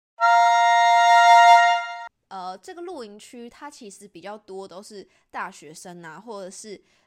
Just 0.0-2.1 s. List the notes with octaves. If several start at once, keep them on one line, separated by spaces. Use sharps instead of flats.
F5 A#5